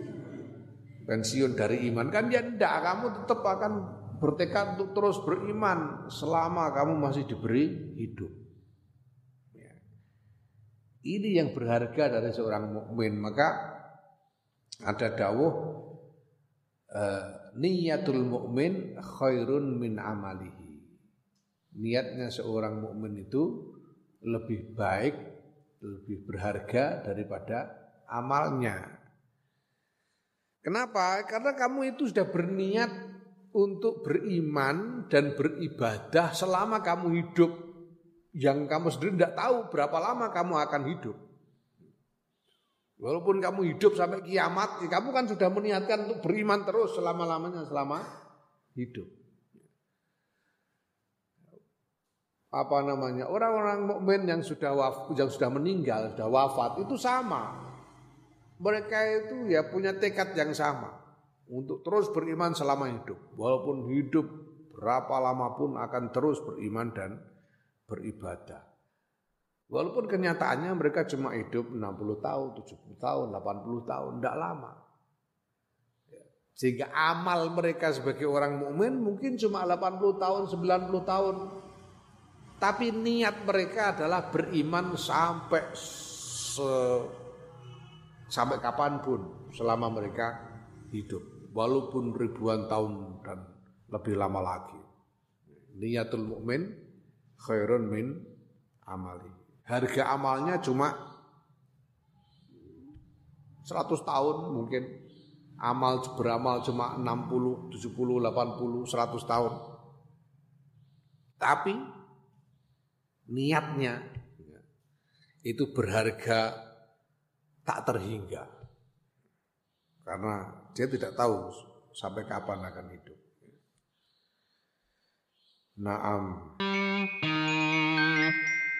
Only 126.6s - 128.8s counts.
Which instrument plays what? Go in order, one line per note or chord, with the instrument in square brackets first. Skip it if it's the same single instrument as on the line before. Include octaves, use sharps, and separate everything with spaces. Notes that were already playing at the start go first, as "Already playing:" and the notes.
Already playing: [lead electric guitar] G3
[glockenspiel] C#7
D#7
[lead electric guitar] D#3 [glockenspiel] F7
[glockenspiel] D#7
D#7
C#7
G6
C7
A#6
C7